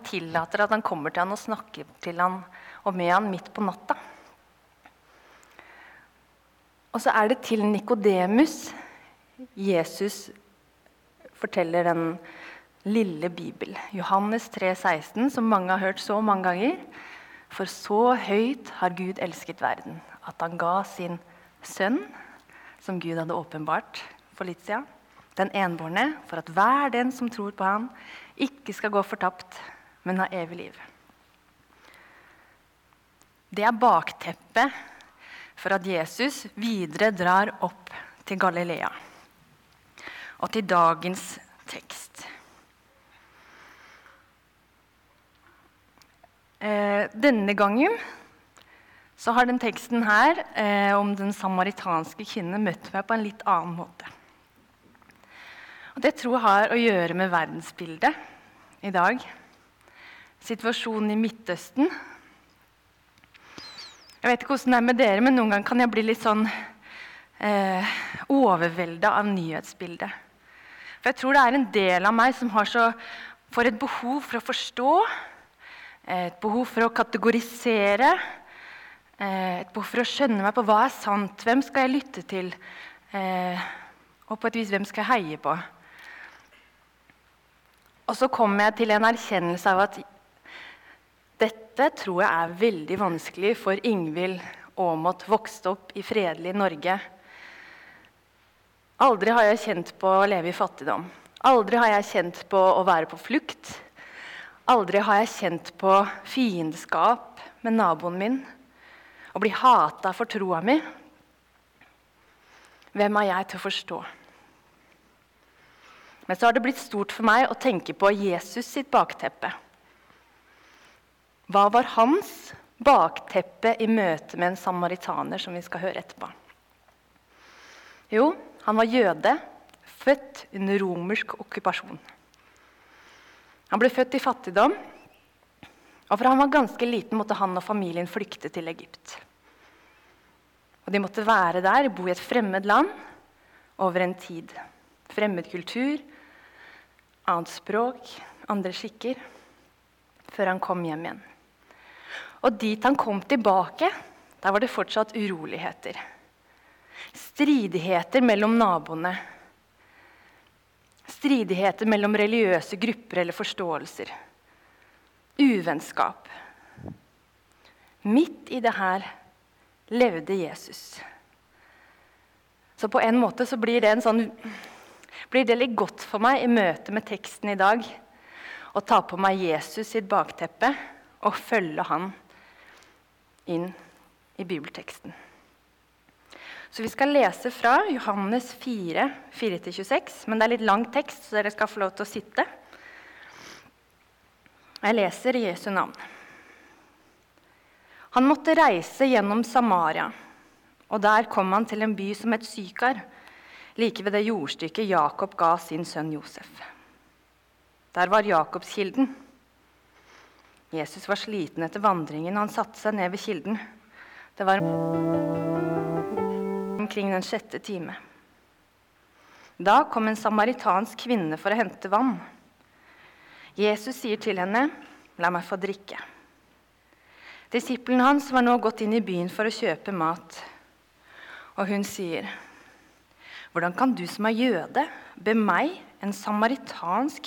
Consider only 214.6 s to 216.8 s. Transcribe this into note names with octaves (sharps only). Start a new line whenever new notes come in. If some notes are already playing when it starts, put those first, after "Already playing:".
Already playing: E3 D4
D4
E4
D4
E4
F4
G4
G4
A3
G3 A4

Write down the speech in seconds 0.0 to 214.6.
tillater at han kommer til han og snakker til han og med han midt på natta. Og så er det til Nikodemus Jesus forteller den lille Bibel. Johannes 3, 16, som mange har hørt så mange ganger. For så høyt har Gud elsket verden, at han ga sin sønn, som Gud hadde åpenbart for litt siden, den enbårne, for at hver den som tror på ham, ikke skal gå fortapt, men ha evig liv. Det er bakteppet for at Jesus videre drar opp til Galilea og til dagens tekst. Eh, denne gangen så har den teksten her eh, om den samaritanske kvinnen møtt meg på en litt annen måte. Og Det tror jeg har å gjøre med verdensbildet i dag. Situasjonen i Midtøsten. Jeg vet ikke hvordan det er med dere, men noen ganger kan jeg bli litt sånn eh, overvelda av nyhetsbildet. For jeg tror det er en del av meg som har så, får et behov for å forstå et behov for å kategorisere. Eh, et behov for å skjønne meg på hva er sant, hvem skal jeg lytte til? Eh, og på et vis hvem skal jeg heie på? Og så kommer jeg til en erkjennelse av at dette tror jeg er veldig vanskelig for Ingvild Aamodt, vokst opp i fredelig Norge. Aldri har jeg kjent på å leve i fattigdom. Aldri har jeg kjent på å være på flukt. Aldri har jeg kjent på fiendskap med naboen min og bli hata for troa mi. Hvem er jeg til å forstå? Men så har det blitt stort for meg å tenke på Jesus sitt bakteppe. Hva var hans bakteppe i møte med en samaritaner, som vi skal høre etterpå? Jo, han var jøde, født under romersk okkupasjon. Han ble født i fattigdom, og fra han var ganske liten, måtte han og familien flykte til Egypt. Og De måtte være der, bo i et fremmed land over en tid. Fremmed kultur, annet språk, andre skikker. Før han kom hjem igjen. Og dit han kom tilbake, der var det fortsatt uroligheter. Stridigheter mellom naboene Stridigheter mellom religiøse grupper eller forståelser. Uvennskap. Midt i det her levde Jesus. Så på en måte så blir det, en sånn, blir det litt godt for meg i møte med teksten i dag å ta på meg Jesus sitt bakteppe og følge han inn i bibelteksten. Så vi skal lese fra Johannes 4, 4-26. Men det er litt lang tekst, så dere skal få lov til å sitte. Jeg leser i Jesu navn. Han måtte reise gjennom Samaria, og der kom han til en by som het Sykar, like ved det jordstykket Jakob ga sin sønn Josef. Der var Jakobskilden. Jesus var sliten etter vandringen, og han satte seg ned ved kilden. Det var